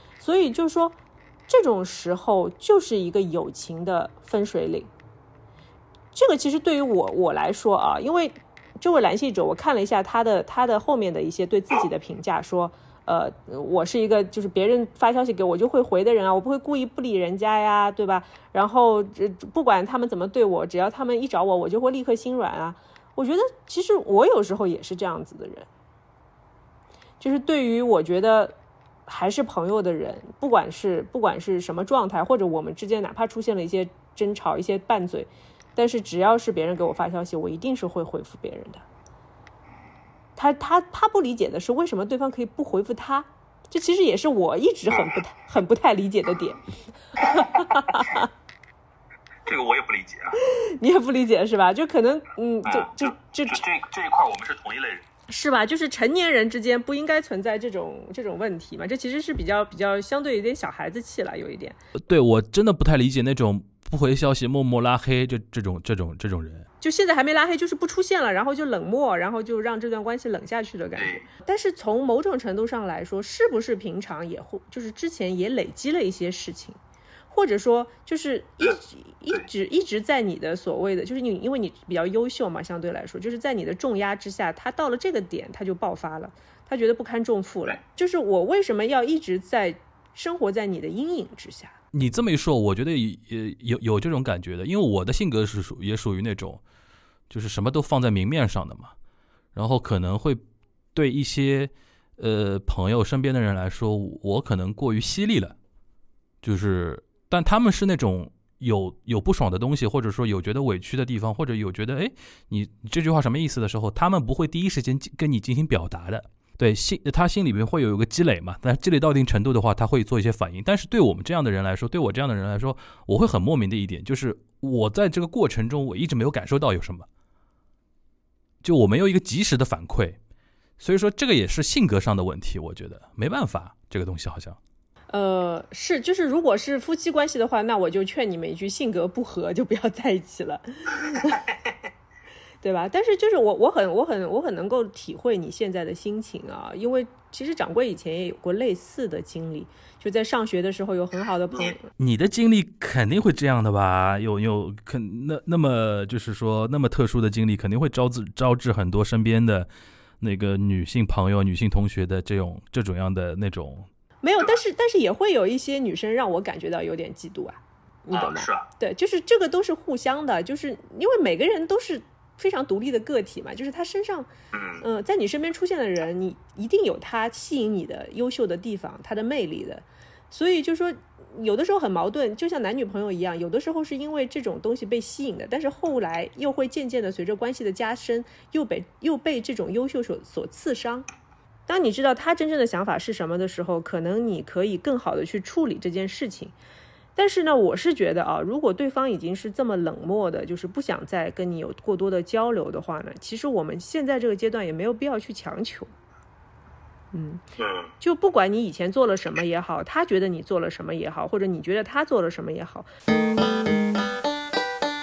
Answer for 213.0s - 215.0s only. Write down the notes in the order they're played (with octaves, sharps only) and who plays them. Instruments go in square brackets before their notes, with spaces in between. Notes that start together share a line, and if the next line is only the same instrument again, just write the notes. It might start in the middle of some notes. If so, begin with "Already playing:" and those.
[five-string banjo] D#3 [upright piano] A3
[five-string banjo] G3 B3 [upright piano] A3
[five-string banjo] D#3 [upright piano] G#3
[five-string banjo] G3 B3
D4
G4 B4
D4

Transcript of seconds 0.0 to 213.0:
所以就是说，这种时候就是一个友情的分水岭。这个其实对于我我来说啊，因为这位男性者，我看了一下他的他的后面的一些对自己的评价，说，呃，我是一个就是别人发消息给我就会回的人啊，我不会故意不理人家呀，对吧？然后不管他们怎么对我，只要他们一找我，我就会立刻心软啊。我觉得其实我有时候也是这样子的人，就是对于我觉得还是朋友的人，不管是不管是什么状态，或者我们之间哪怕出现了一些争吵、一些拌嘴。但是只要是别人给我发消息，我一定是会回复别人的。他他他不理解的是为什么对方可以不回复他，这其实也是我一直很不太很不太理解的点。这个我也不理解啊。你也不理解是吧？就可能嗯，就就就这这一块我们是同一类人，是吧？就是成年人之间不应该存在这种这种问题嘛？这其实是比较比较相对有点小孩子气了，有一点。对我真的不太理解那种。不回消息，默默拉黑，就这种这种这种人，就现在还没拉黑，就是不出现了，然后就冷漠，然后就让这段关系冷下去的感觉。但是从某种程度上来说，是不是平常也会就是之前也累积了一些事情，或者说就是一直 一直一直在你的所谓的就是你因为你比较优秀嘛，相对来说就是在你的重压之下，他到了这个点他就爆发了，他觉得不堪重负了。就是我为什么要一直在生活在你的阴影之下？你这么一说，我觉得也有有这种感觉的，因为我的性格是属也属于那种，就是什么都放在明面上的嘛，然后可能会对一些呃朋友身边的人来说，我可能过于犀利了，就是但他们是那种有有不爽的东西，或者说有觉得委屈的地方，或者有觉得哎你这句话什么意思的时候，他们不会第一时间跟你进行表达的。对心，他心里面会有一个积累嘛？但积累到一定程度的话，他会做一些反应。但是对我们这样的人来说，对我这样的人来说，我会很莫名的一点，就是我在这个过程中，我一直没有感受到有什么，就我没有一个及时的反馈。所以说，这个也是性格上的问题，我觉得没办法，这个东西好像。呃，是，就是如果是夫妻关系的话，那我就劝你们一句：性格不合就不要在一起了。对吧？但是就是我，我很，我很，我很能够体会你现在的心情啊，因为其实掌柜以前也有过类似的经历，就在上学的时候有很好的朋友。你的经历肯定会这样的吧？有有肯那那么就是说那么特殊的经历，肯定会招致招致很多身边的那个女性朋友、女性同学的这种这种样的那种。没有，但是但是也会有一些女生让我感觉到有点嫉妒啊，你懂吗？是啊，对，就是这个都是互相的，就是因为每个人都是。非常独立的个体嘛，就是他身上，嗯，在你身边出现的人，你一定有他吸引你的优秀的地方，他的魅力的。所以就说，有的时候很矛盾，就像男女朋友一样，有的时候是因为这种东西被吸引的，但是后来又会渐渐的随着关系的加深，又被又被这种优秀所所刺伤。当你知道他真正的想法是什么的时候，可能你可以更好的去处理这件事情。但是呢，我是觉得啊，如果对方已经是这么冷漠的，就是不想再跟你有过多的交流的话呢，其实我们现在这个阶段也没有必要去强求。嗯，就不管你以前做了什么也好，他觉得你做了什么也好，或者你觉得他做了什么也好，